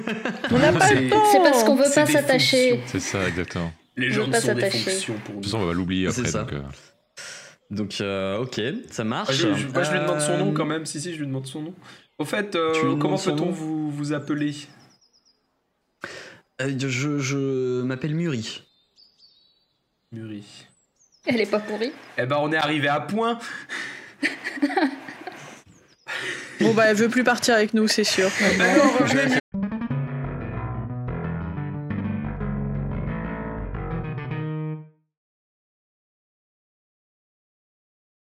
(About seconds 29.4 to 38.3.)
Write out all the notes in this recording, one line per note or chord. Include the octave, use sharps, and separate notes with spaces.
G3
G#3
A3
A#3
C#3 B3
C#3
F1
A2
B1
A2
B2
E1
E2
G2
D3
D3
G2 A3
A#3
D3 A3
G1
F#1 G#3
C#3
F#1
A1
A1
A1
D3
F#1
F#1
B2 E3
B2 D#3
D3
B2
D#3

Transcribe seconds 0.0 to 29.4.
On n'a pas c'est- le temps. C'est parce qu'on veut pas s'attacher. C'est ça, exactement. Les gens pas sont des s'attacher. fonctions pour De nous. toute façon, on va l'oublier après. Donc, euh, Donc euh, ok, ça marche. Ah, je, je- moi, je lui demande son nom Euh, quand même. Si, si, je lui demande son nom. Au fait, euh, comment peut-on vous, vous appeler? Euh, je je m'appelle Muri. Muri. Elle est pas pourrie. Eh ben, on est arrivé à point. Bon, bah, elle veut plus partir avec nous, c'est sûr. Vais revenez.